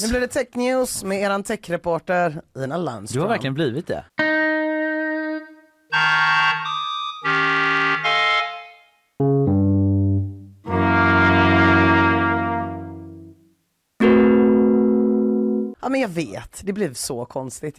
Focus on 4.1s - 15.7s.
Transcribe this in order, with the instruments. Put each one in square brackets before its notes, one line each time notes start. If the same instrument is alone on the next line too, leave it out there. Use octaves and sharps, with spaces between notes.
[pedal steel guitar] D#4
[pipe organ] D#3 A5 A#5 C#6 G6
D6 D#6
D#3 C#4 G4
A4 D#5 F5 G#5 C6 A#6
[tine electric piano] C#3
G2
[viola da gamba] F#2 E3 [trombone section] A#3
[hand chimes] A3 C4 F#4 A#4 B4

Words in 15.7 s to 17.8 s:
Ja men jag vet, det blev så konstigt.